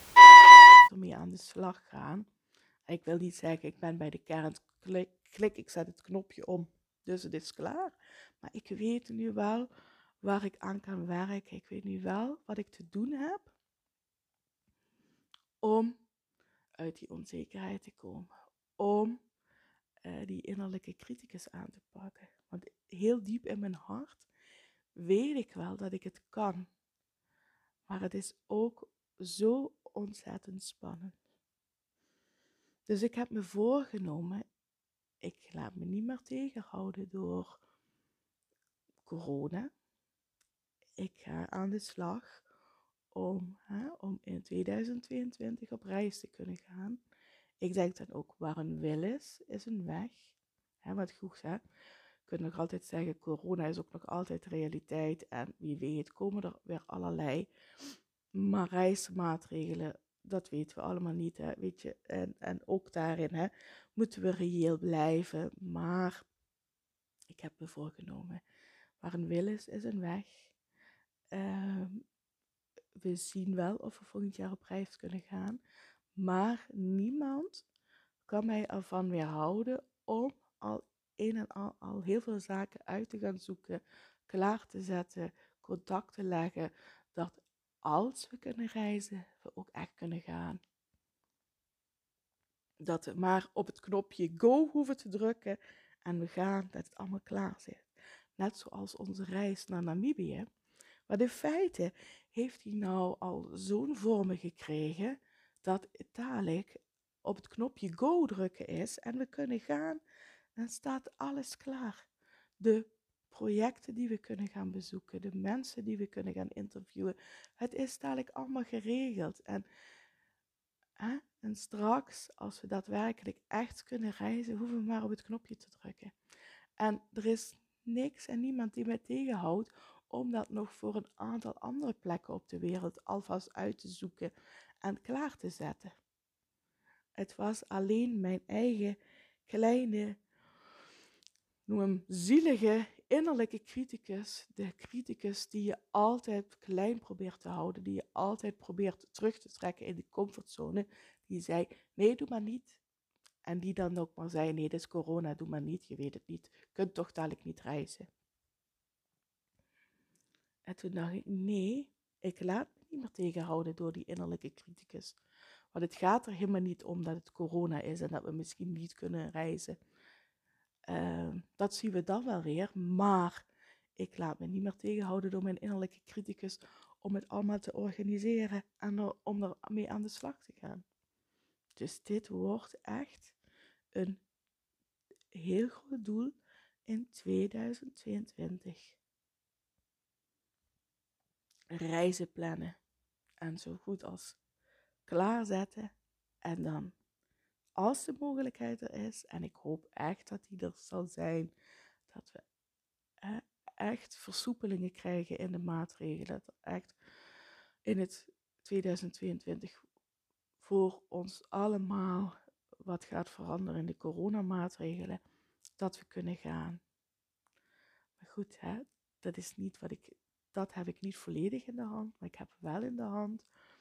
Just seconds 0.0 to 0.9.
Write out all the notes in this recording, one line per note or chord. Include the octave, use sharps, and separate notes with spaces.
B5
B5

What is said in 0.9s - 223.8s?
ermee aan de slag gaan. Ik wil niet zeggen, ik ben bij de kern, klik, klik ik zet het knopje om Dus het is klaar. Maar ik weet nu wel waar ik aan kan werken. Ik weet nu wel wat ik te doen heb om uit die onzekerheid te komen. Om uh, die innerlijke criticus aan te pakken. Want heel diep in mijn hart weet ik wel dat ik het kan. Maar het is ook zo ontzettend spannend. Dus ik heb me voorgenomen, ik laat me niet meer tegenhouden door corona. Ik ga aan de slag om, hè, om in 2022 op reis te kunnen gaan. Ik denk dan ook, waar een wil is, is een weg. Hè, wat goed, hè? Je kunt nog altijd zeggen, corona is ook nog altijd realiteit. En wie weet komen er weer allerlei maar reismaatregelen dat weten we allemaal niet, hè, weet je. En, en ook daarin hè, moeten we reëel blijven. Maar ik heb me voorgenomen, waar een wil is, is een weg. Ehm, we zien wel of we volgend jaar op reis kunnen gaan. Maar niemand kan mij ervan weerhouden om al een en al, al heel veel zaken uit te gaan zoeken, klaar te zetten, contact te leggen, dat als we kunnen reizen, we ook echt kunnen gaan. Dat we maar op het knopje go hoeven te drukken en we gaan, dat het allemaal klaar zit. Net zoals onze reis naar Namibië. Maar in feite heeft hij nou al zo'n vormen gekregen dat het op het knopje go drukken is en we kunnen gaan. Dan staat alles klaar. De projecten die we kunnen gaan bezoeken, de mensen die we kunnen gaan interviewen. Het is dadelijk allemaal geregeld. En, hè, en straks, als we daadwerkelijk echt kunnen reizen, hoeven we maar op het knopje te drukken. En er is niks en niemand die mij tegenhoudt om dat nog voor een aantal andere plekken op de wereld alvast uit te zoeken en klaar te zetten. Het was alleen mijn eigen kleine, noem hem zielige innerlijke criticus, de criticus die je altijd klein probeert te houden, die je altijd probeert terug te trekken in de comfortzone, die zei: Nee, doe maar niet. En die dan ook maar zei: Nee, dit is corona, doe maar niet, je weet het niet, je kunt toch dadelijk niet reizen. En toen dacht ik: Nee, ik laat me niet meer tegenhouden door die innerlijke criticus. Want het gaat er helemaal niet om dat het corona is en dat we misschien niet kunnen reizen. Ehm, dat zien we dan wel weer. Maar ik laat me niet meer tegenhouden door mijn innerlijke criticus om het allemaal te organiseren en er, om ermee aan de slag te gaan. Dus dit wordt echt een heel groot doel in 2022. Reizen plannen en zo goed als klaarzetten en dan als de mogelijkheid er is, en ik hoop echt dat die er zal zijn, dat we echt versoepelingen krijgen in de maatregelen. Dat echt in het 2022 voor ons allemaal wat gaat veranderen in de coronamaatregelen, dat we kunnen gaan. Maar goed, hè, dat is niet wat ik, dat heb ik niet volledig in de hand, maar ik heb wel in de hand